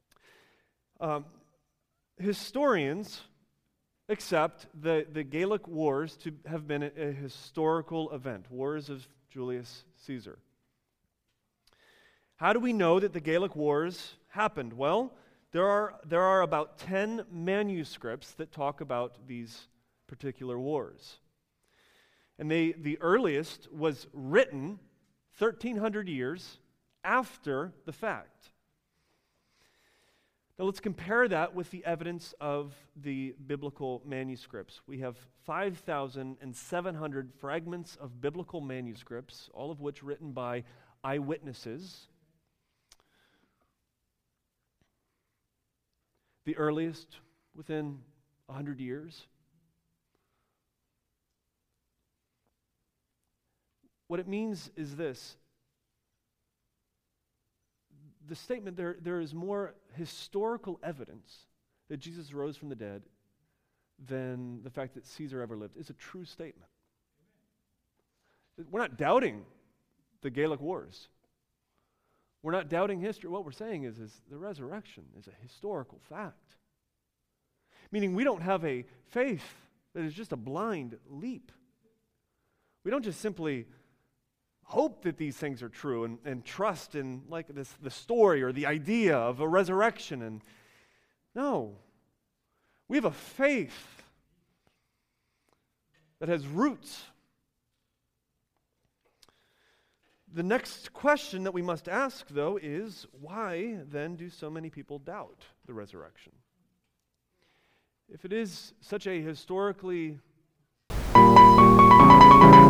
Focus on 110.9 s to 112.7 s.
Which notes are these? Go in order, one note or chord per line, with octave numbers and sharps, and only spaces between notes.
A#2 G3 B5
B5
A#2 G3 C#6
C#6
B5
E2 C#3 E3 G3 C#6
B5
B5
C#6
C#3 E3 G3 B5
B5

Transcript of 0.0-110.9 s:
Um, historians accept the, the Gallic Wars to have been a, a historical event, wars of Julius Caesar. How do we know that the Gallic Wars happened? Well, there are, there are about 10 manuscripts that talk about these particular wars. And they, the earliest was written 1,300 years after the fact. Now let's compare that with the evidence of the biblical manuscripts. We have 5,700 fragments of biblical manuscripts, all of which written by eyewitnesses the earliest within 100 years. What it means is this the statement there, there is more historical evidence that Jesus rose from the dead than the fact that Caesar ever lived is a true statement. We're not doubting the Gallic Wars. We're not doubting history. What we're saying is, is the resurrection is a historical fact. Meaning we don't have a faith that is just a blind leap. We don't just simply hope that these things are true and, and trust in like this the story or the idea of a resurrection and no. We have a faith that has roots The next question that we must ask, though, is why then do so many people doubt the resurrection? If it is such a historically